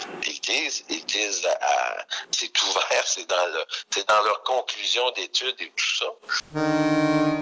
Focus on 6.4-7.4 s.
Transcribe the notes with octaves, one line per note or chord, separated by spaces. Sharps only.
D3 D#3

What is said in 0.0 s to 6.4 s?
Ils disent, ils disent c'est ouvert, c'est dans leur conclusion d'études et tout ça.